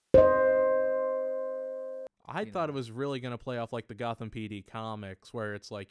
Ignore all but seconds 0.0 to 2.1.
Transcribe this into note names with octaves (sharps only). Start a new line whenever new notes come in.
C5 D#5